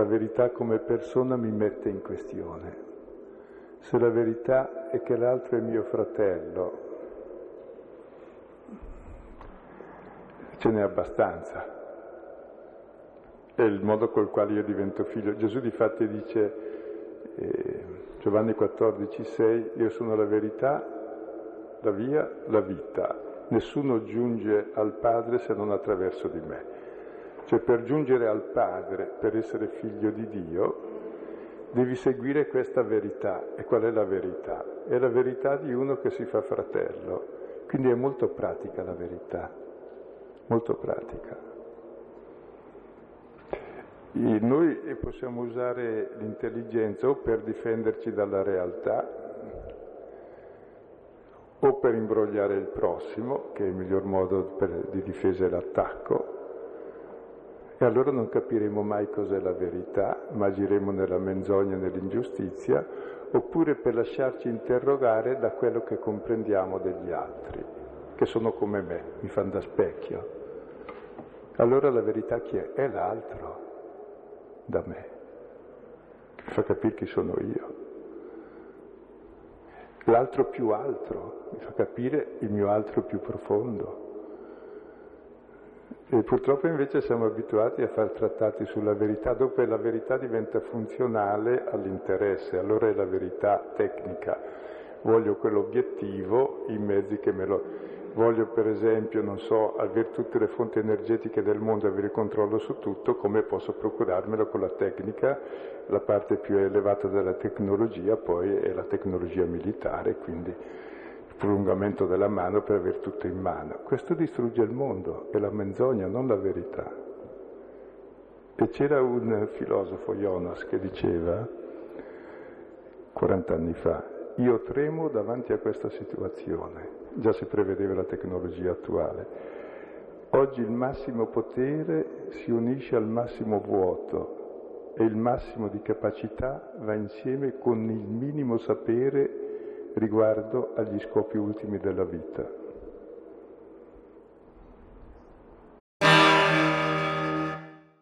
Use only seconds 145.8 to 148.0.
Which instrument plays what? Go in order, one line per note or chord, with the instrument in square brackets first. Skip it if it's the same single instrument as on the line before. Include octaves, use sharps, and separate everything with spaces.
[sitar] D#2 D#3 G3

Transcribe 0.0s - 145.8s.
verità come persona mi mette in questione. Se la verità è che l'altro è mio fratello, ce n'è abbastanza. È il modo col quale io divento figlio. Gesù di fatti dice, eh, Giovanni 14, 6, io sono la verità la via, la vita. Nessuno giunge al Padre se non attraverso di me. Cioè per giungere al Padre, per essere figlio di Dio, devi seguire questa verità. E qual è la verità? È la verità di uno che si fa fratello. Quindi è molto pratica la verità, molto pratica. Noi possiamo usare l'intelligenza o per difenderci dalla realtà, o per imbrogliare il prossimo, che è il miglior modo per, di difesa è l'attacco, e allora non capiremo mai cos'è la verità, ma agiremo nella menzogna e nell'ingiustizia, oppure per lasciarci interrogare da quello che comprendiamo degli altri, che sono come me, mi fanno da specchio. Allora la verità chi è? È l'altro da me, che fa capire chi sono io. L'altro più altro, mi fa capire il mio altro più profondo. E purtroppo invece siamo abituati a fare trattati sulla verità, dove la verità diventa funzionale all'interesse, allora è la verità tecnica. Voglio quell'obiettivo, i mezzi che me lo... Voglio per esempio, non so, avere tutte le fonti energetiche del mondo, avere il controllo su tutto, come posso procurarmelo con la tecnica? La parte più elevata della tecnologia poi è la tecnologia militare, quindi prolungamento della mano per aver tutto in mano. Questo distrugge il mondo, è la menzogna, non la verità. E c'era un filosofo, Jonas, che diceva, 40 anni fa, io tremo davanti a questa situazione, già si prevedeva la tecnologia attuale. Oggi il massimo potere si unisce al massimo vuoto e il massimo di capacità va insieme con il minimo sapere riguardo agli scopi ultimi della vita.